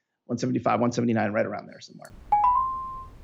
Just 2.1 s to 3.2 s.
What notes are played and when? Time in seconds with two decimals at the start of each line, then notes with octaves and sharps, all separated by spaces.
2.32 G#5
2.44 B5
2.55 C6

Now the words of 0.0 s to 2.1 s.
175, 179, right around there somewhere.